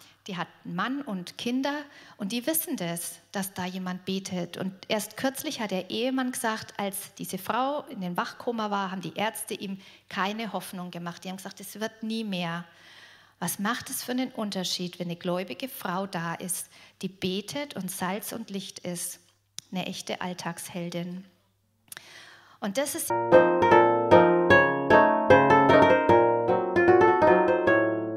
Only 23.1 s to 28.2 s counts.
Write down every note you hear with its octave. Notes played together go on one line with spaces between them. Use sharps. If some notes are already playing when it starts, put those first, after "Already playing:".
Already playing: A#2 A#4
F3 C4 D#4 C5
A#4
A#2 A4
F3 C4 D#4 A#4
C#3 C#5
A3 D#4 C#5
C#3 C5
A4
A3 D#4 A#4
A#4
C5
A#2 A#4
F#3 C4
F4
A#2 F#4
A4
F#4
D#4
F#3 C4 F4
C5
A2 C#5